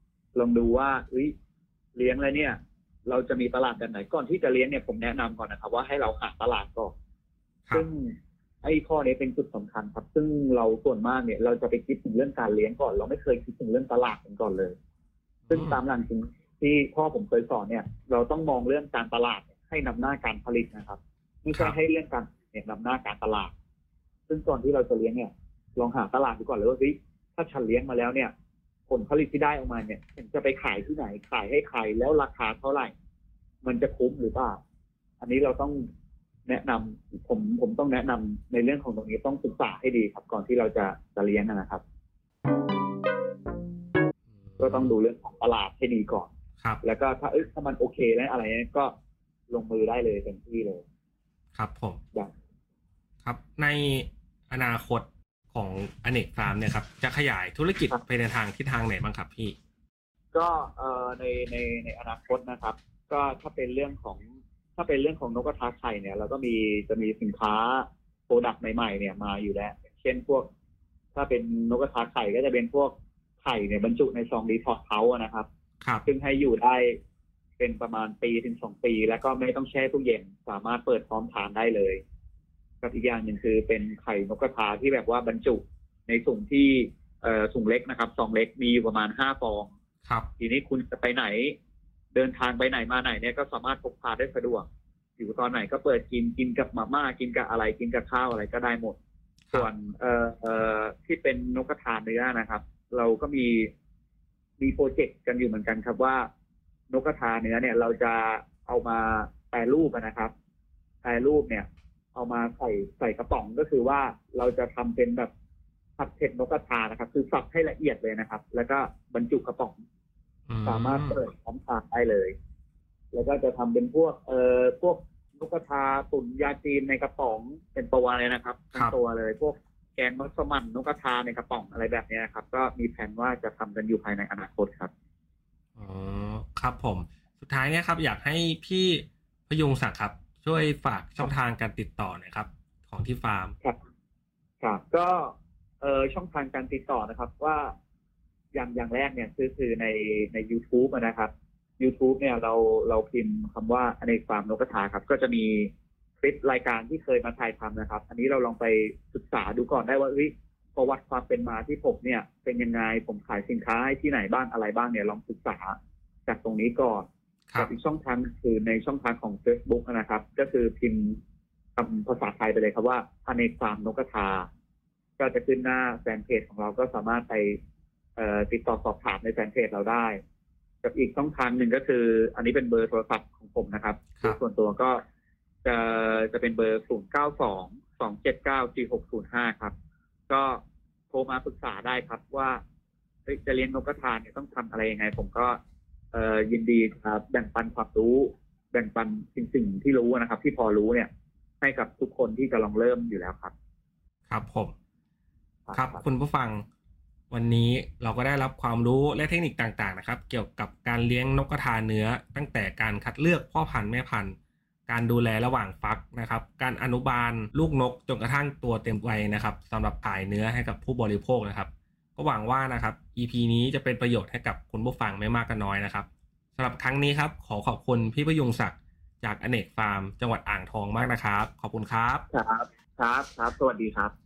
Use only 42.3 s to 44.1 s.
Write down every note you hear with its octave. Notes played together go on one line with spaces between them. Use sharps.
C#3 B3 D4
G3 B5 D6
B4 C5 D#5
A#1 F3
D3 D#3 F#4 C#5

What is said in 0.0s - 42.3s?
ลองดูว่าเฮ้ยเลี้ยงแล้วเนี่ยเราจะมีตลาดแบบไหนก่อนที่จะเลี้ยงเนี่ยผมแนะนำก่อนนะครับ ว่าให้เราหาตลาดก่อนครับซึ่งไอ้ข้อนี้เป็นจุดสำคัญครับ ซึ่งเราส่วนมากเนี่ย เราจะไปคิดถึงเรื่องการเลี้ยงก่อน เราไม่เคยคิดถึงเรื่องตลาดกันก่อนเลยซึ่งตามหลังจริงที่พ่อผมเคยสอนเนี่ย เราต้องมองเรื่องการตลาดเนี่ยให้นำหน้าการผลิตนะครับไม่ใช่ครับให้เรื่องการเนี่ยนำหน้าการตลาดซึ่งก่อนที่เราจะเลี้ยงเนี่ยลองหาตลาดดูก่อนเลยว่าเฮ้ยถ้าฉันเลี้ยงมาแล้วเนี่ยผลผลิตที่ได้ออกมาเนี่ยฉันจะไปขายที่ไหนขายให้ใครแล้วราคาเท่าไหร่มันจะคุ้มหรือเปล่าอันนี้เราต้องแนะนำผมผมต้องแนะนำในเรื่องของตรงนี้ต้องศึกษาให้ดีครับ ก่อนที่เราจะจะเลี้ยงนะครับ